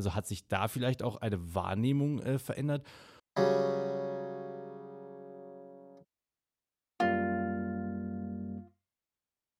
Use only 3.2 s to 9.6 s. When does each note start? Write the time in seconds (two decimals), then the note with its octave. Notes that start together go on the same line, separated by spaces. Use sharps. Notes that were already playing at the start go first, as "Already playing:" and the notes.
3.37 C#3 F#3 G3
7.00 F#2 G3 A#3 F4